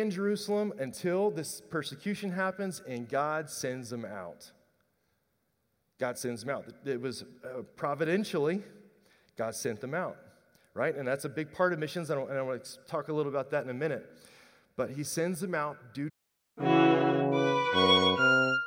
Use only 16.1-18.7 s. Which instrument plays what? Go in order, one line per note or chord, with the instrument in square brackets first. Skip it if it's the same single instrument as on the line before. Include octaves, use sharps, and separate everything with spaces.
[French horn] C#3 [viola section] E3 [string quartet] F#4
[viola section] B4 [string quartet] D6
[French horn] F#2 [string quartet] C#6
[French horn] C3 [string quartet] F6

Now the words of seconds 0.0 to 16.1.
in Jerusalem until this persecution happens and God sends them out. God sends them out. It was uh, providentially, God sent them out, right? And that's a big part of missions, and I want to talk a little about that in a minute. But He sends them out due